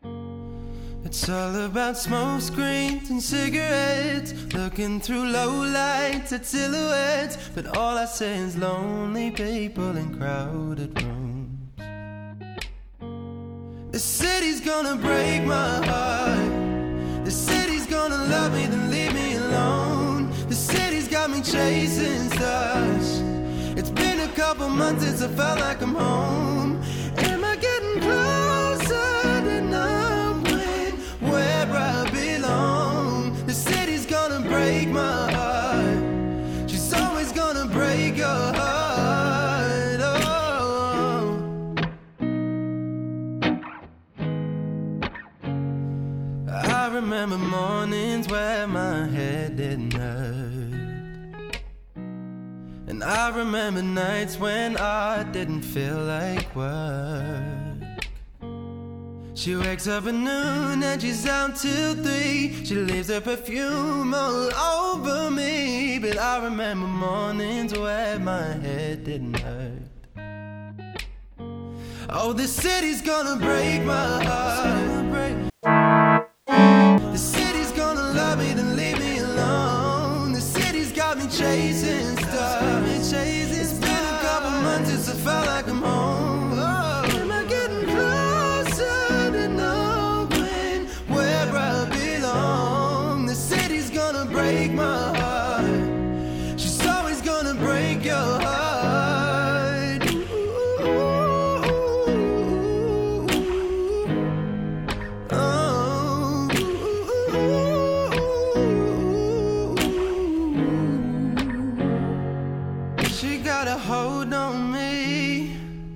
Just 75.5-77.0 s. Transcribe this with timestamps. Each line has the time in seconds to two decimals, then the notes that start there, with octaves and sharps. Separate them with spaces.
75.65 D#3 A3 E4
76.49 G3 A3 C4 C#4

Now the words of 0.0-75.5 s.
It's all about smoke screens and cigarettes, looking through low lights at silhouettes. But all I see is lonely people in crowded rooms. The city's gonna break my heart. The city's gonna love me, then leave me alone. The city's got me chasing stars. It's been a couple months since I felt like I'm home. Remember nights when I didn't feel like work. She wakes up at noon and she's out till three. She leaves her perfume all over me. But I remember mornings where my head didn't hurt. Oh, the city's gonna break my heart.